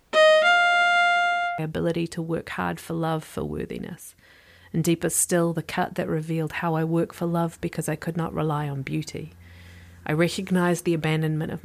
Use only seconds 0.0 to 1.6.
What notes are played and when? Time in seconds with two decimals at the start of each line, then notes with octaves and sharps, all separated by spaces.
0.13 D#5
0.44 F5